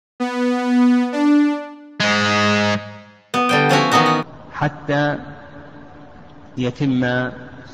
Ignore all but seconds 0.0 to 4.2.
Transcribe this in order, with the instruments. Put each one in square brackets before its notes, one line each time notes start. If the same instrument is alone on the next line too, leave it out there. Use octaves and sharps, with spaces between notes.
[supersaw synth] B3
D4
[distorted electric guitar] G#2 G#3
[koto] B3
D3 G3 G5
F3 C#4 E4 F#4
D#3 E3 B3 D#4 F#4
F#5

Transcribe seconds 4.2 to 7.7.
حتى يتم